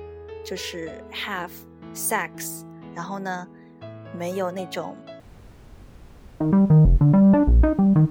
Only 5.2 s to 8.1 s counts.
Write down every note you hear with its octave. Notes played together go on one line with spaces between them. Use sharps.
D#3
G3
D#3
F1
D3
G3
D4
A#1
D#4
G3
D#3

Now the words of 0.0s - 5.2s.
就是 have sex，然后呢没有那种